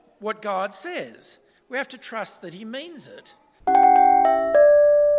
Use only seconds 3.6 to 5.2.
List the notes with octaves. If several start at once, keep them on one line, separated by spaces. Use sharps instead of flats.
C#4 E4 G4 F#5
G5
F#5
G5
E5
D5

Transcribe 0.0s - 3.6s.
what God says. We have to trust that He means it.